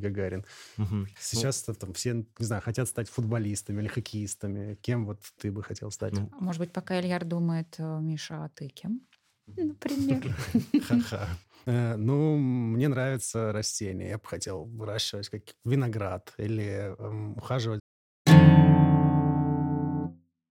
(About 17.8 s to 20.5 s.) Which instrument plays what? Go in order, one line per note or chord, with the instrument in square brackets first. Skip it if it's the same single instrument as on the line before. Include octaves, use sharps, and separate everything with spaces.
[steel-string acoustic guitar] F2 B2 D3 D#3